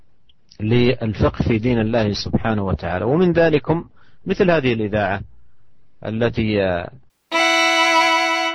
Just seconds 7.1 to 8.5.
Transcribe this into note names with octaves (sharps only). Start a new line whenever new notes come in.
E4 F#5